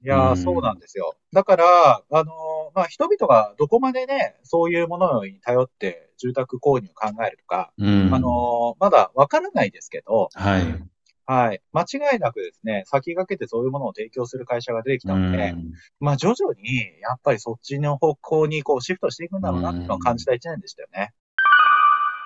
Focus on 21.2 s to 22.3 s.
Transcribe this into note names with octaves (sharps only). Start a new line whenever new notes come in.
G6
D6
F#6
D#6
D6